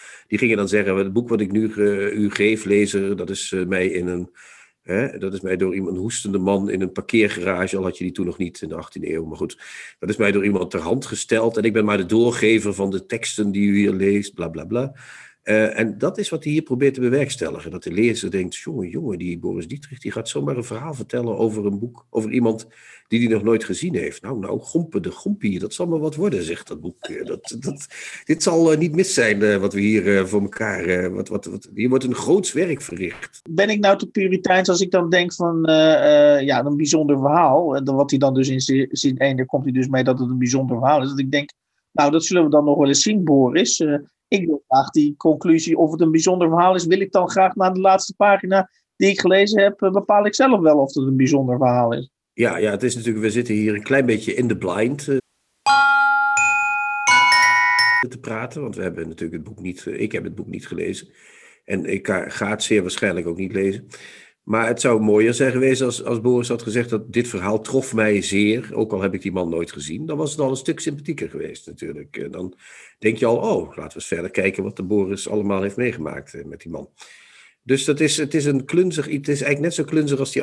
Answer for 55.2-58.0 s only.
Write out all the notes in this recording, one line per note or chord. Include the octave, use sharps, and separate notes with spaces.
G#5 C#6 F6
D#7
B5 F#6 C#7
A#6
B6
A#6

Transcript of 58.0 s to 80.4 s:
te praten, want we hebben natuurlijk het boek niet, uh, ik heb het boek niet gelezen. En ik ga het zeer waarschijnlijk ook niet lezen. Maar het zou mooier zijn geweest als, als Boris had gezegd dat dit verhaal trof mij zeer, ook al heb ik die man nooit gezien. Dan was het al een stuk sympathieker geweest natuurlijk. En dan denk je al, oh, laten we eens verder kijken wat de Boris allemaal heeft meegemaakt met die man. Dus dat is, het is een klunzig, het is eigenlijk net zo klunzig als die